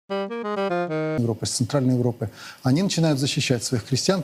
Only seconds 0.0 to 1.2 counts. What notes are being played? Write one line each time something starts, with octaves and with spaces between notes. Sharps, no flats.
G3
A#3
G#3
G3
F3
D#3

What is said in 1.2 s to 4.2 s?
Европы, из Центральной Европы, они начинают защищать своих крестьян,